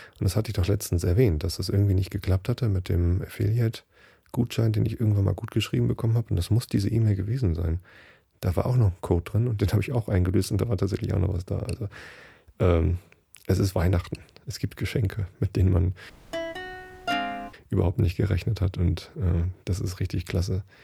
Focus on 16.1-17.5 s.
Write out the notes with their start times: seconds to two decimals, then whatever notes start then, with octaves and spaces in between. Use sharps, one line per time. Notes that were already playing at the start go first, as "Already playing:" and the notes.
16.33 E4
16.55 F#4
17.07 G#3 C4 D4 F5